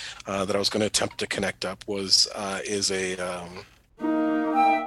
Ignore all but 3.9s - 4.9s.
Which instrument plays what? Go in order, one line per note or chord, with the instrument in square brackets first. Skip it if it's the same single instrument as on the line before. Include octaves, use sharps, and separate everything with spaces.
[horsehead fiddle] A#3 D#4
[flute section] E5 G5 E6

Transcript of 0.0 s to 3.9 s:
uh, that I was going to attempt to connect up was uh, is a um,